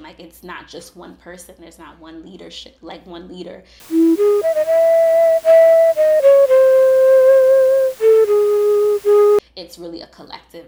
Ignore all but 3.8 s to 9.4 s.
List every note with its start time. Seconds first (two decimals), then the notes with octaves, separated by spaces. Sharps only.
3.91 E4
4.17 G#4
4.43 E5
4.55 D#5
4.66 E5
5.45 E5
5.96 D#5
6.22 C#5
6.48 C5
8.01 A4
8.27 G#4
9.04 G#4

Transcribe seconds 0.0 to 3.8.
Like it's not just one person. There's not one leadership like one leader.